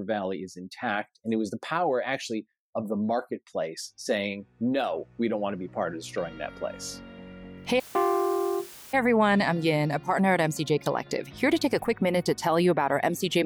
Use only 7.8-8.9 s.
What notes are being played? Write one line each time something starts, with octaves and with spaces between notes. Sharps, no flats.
F4 G4